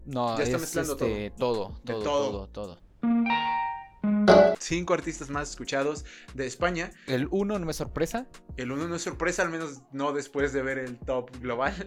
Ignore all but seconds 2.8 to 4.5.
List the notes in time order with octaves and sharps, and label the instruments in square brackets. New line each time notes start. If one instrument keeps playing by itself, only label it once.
[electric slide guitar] A#3
G5 A#5
G#3
[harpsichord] F#3 G#3 D4 [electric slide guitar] E5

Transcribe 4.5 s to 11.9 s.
Cinco artistas más escuchados de España. El uno no es sorpresa El uno no es sorpresa, al menos no después de ver el top global.